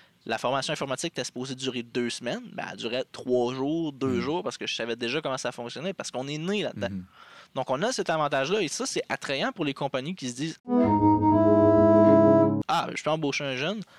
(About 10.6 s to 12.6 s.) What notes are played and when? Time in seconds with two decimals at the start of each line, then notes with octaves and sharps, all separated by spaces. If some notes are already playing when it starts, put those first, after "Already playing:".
10.67 G#3 B3
10.76 E4
10.84 G#2 D#4
10.98 G#2 D#4
11.15 G#2 D#4
11.30 G#2 E4
11.45 G#3
11.61 G#2
11.76 G#2
11.92 G#3
12.07 C#3
12.23 C#3
12.38 G#3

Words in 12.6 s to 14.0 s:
Ah, je peux embaucher un jeune,